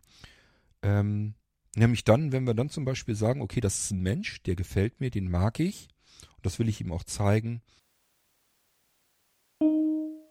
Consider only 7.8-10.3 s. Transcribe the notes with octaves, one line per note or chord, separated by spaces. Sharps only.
D#4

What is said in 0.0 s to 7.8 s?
Ähm, nämlich dann, wenn wir dann zum Beispiel sagen, okay, das ist ein Mensch, der gefällt mir, den mag ich, und das will ich ihm auch zeigen,